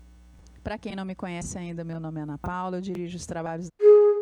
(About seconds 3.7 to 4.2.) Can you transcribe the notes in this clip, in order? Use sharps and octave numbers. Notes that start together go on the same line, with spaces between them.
G#4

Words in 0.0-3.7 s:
Para quem não me conhece ainda, meu nome é Ana Paula, eu dirijo os trabalhos